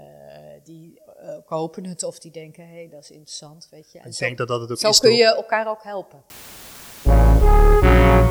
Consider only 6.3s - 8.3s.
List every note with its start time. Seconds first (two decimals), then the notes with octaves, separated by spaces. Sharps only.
7.06 A1 G2 A#2 C#3
7.41 D1 G#4
7.82 A#1 C#3 F#3